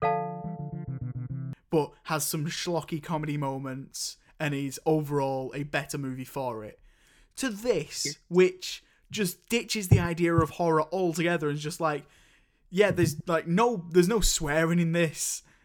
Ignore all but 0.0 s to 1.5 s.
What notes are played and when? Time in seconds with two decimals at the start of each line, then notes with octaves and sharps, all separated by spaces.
0.02 D3 F3 A4 D5 F5 A5
0.44 E3 G3
0.59 D3 F3
0.72 D3 F3
0.87 C3 E3
1.01 B2 D3
1.15 B2 D3
1.30 C3 E3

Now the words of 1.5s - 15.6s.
but has some schlocky comedy moments and is overall a better movie for it. To this, which just ditches the idea of horror altogether and is just like yeah, there's like no, there's no swearing in this.